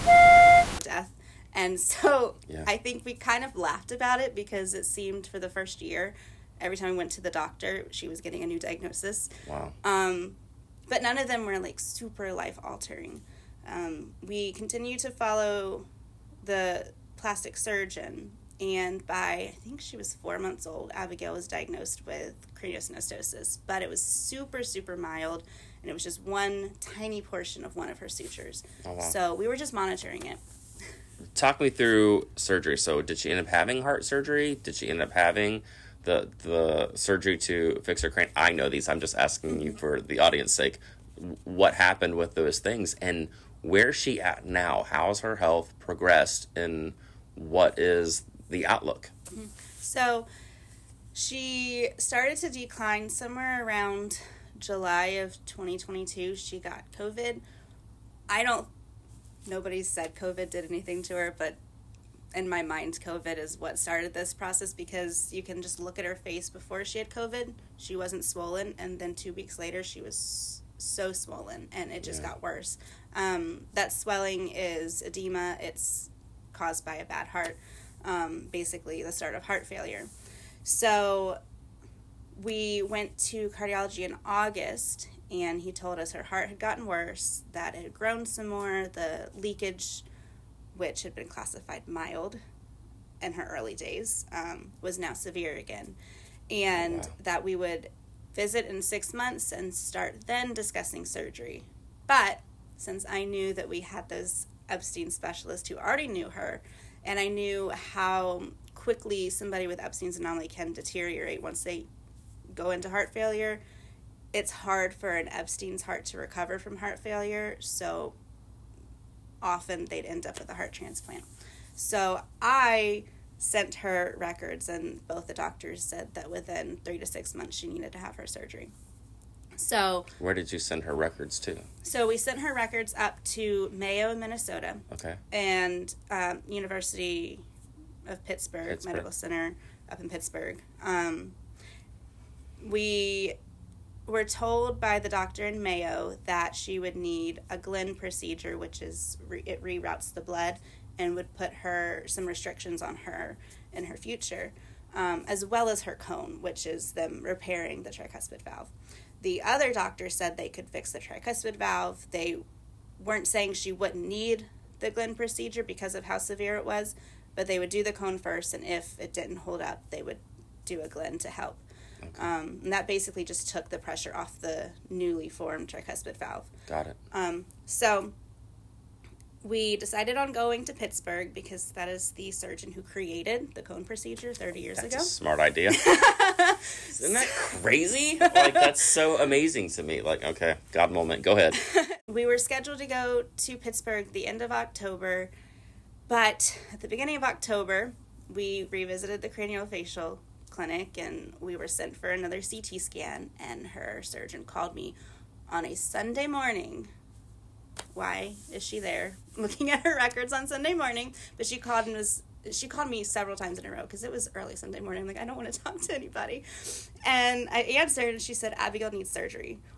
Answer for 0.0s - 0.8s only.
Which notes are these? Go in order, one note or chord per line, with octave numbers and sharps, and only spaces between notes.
F5